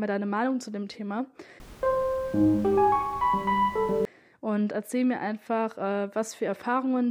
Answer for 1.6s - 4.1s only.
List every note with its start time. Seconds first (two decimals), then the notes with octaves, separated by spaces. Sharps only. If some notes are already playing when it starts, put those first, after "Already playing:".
1.83 C5
2.34 G#2
2.65 G4
2.78 G#5
2.92 C#6
3.21 B5
3.33 G3
3.47 B5
3.75 A4
3.89 G3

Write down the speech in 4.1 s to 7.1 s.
und erzähl mir einfach, äh, was für Erfahrungen